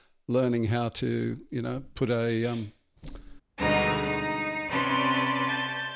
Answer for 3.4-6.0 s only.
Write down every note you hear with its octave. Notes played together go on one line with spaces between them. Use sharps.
D2 B2 G3 G#3 D#4 A#5
D#4
C3 C#4 B4 D5 A5 C6
A5 G6